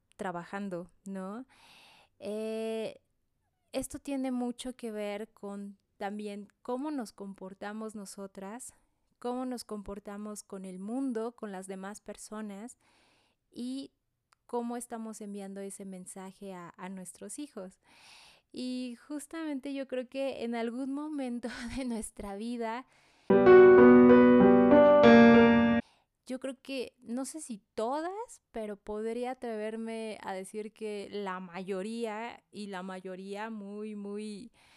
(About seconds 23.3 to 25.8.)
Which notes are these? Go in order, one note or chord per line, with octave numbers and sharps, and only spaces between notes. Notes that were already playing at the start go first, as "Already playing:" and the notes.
Already playing: G3 B3 B4
F#4
B3
B4
G3
D4
A#3
A#4